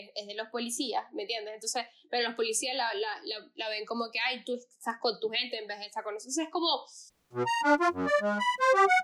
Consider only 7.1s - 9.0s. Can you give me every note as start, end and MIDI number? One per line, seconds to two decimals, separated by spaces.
7.33 7.43 47
7.47 7.61 82
7.63 7.75 62
7.80 7.88 65
7.92 8.06 42
8.06 8.19 74
8.21 8.38 56
8.39 8.55 83
8.60 8.72 72
8.74 8.85 67
8.88 8.99 78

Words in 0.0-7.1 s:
es, es de los policías, ¿me entiendes? Entonces, pero los policías la, la, la, la ven como que, ay, tú estás con tu gente en vez de estar con nosotros. Entonces es como,